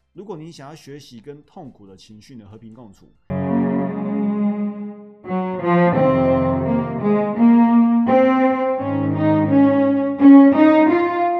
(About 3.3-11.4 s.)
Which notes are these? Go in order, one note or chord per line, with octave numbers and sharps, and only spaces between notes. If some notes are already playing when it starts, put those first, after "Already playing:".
Already playing: F#2 C#3
A#3
G#3
F#3
F3
F2 C3 D#3 C4
A#3
G#3
A#3
C4
G#2 D#3 C#4
D#4
C#4
C#4
D#4
F4